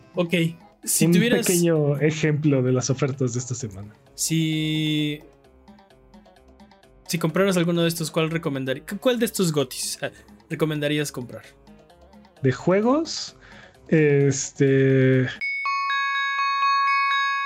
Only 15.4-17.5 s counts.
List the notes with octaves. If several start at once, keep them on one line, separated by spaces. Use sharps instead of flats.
C#7
C#6
G#6
G#6
C#6
C#6
C#7
G#6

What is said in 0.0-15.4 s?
Ok. Si un tuvieras. pequeño ejemplo de las ofertas de esta semana. Si. Si compraras alguno de estos, ¿cuál recomendarías? ¿Cuál de estos gotis ah, recomendarías comprar? De juegos, este.